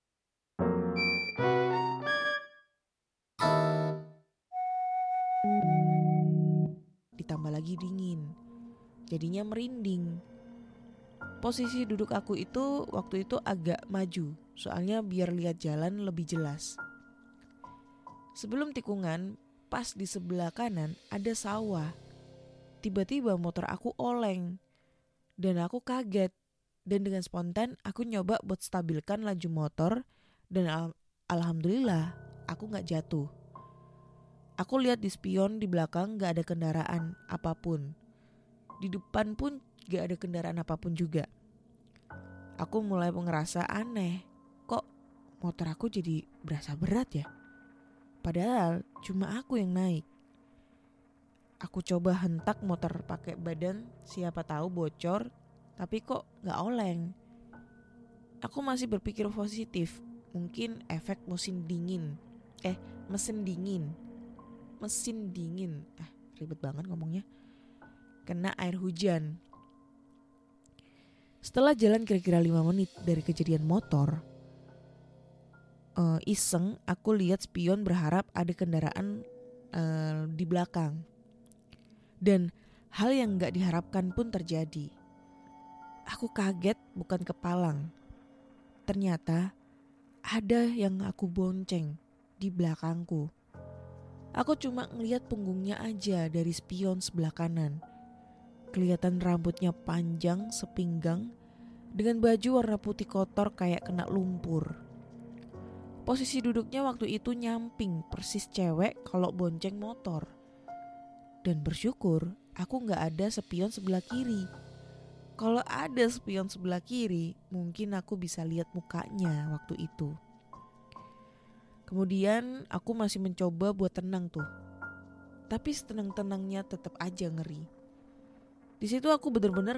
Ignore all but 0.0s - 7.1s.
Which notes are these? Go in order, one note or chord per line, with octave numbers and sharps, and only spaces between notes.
F2 F#3 A#3
D7
C3 F#4 B4
A#5
D5 G#6
D#2 E4 A4 B5 D#6
F#5
G#3
D#3 F#3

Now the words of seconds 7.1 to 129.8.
ditambah lagi dingin. Jadinya merinding. Posisi duduk aku itu waktu itu agak maju, soalnya biar lihat jalan lebih jelas. Sebelum tikungan, pas di sebelah kanan ada sawah. Tiba-tiba motor aku oleng. Dan aku kaget. Dan dengan spontan aku nyoba buat stabilkan laju motor dan al alhamdulillah aku nggak jatuh. Aku lihat di spion di belakang gak ada kendaraan apa pun. Di depan pun gak ada kendaraan apa pun juga. Aku mulai ngerasa aneh. Kok motor aku jadi berasa berat ya? Padahal cuma aku yang naik. Aku coba hentak motor pakai badan, siapa tahu bocor, tapi kok nggak oleng. Aku masih berpikir positif, mungkin efek musim dingin. Eh, mesin dingin. Mesin dingin. Eh, ribet banget ngomongnya. Kena air hujan. Setelah jalan kira-kira 5 menit dari kejadian motor, uh, iseng aku lihat spion berharap ada kendaraan uh, di belakang. Dan hal yang gak diharapkan pun terjadi. Aku kaget bukan kepalang. Ternyata ada yang aku bonceng di belakangku. Aku cuma ngeliat punggungnya aja dari spion sebelah kanan. Kelihatan rambutnya panjang sepinggang dengan baju warna putih kotor kayak kena lumpur. Posisi duduknya waktu itu nyamping persis cewek kalau bonceng motor. Dan bersyukur aku nggak ada spion sebelah kiri. Kalau ada spion sebelah kiri, mungkin aku bisa lihat mukanya waktu itu. Kemudian aku masih mencoba buat tenang tuh. Tapi setenang-tenangnya tetap aja ngeri. Di situ aku bener-bener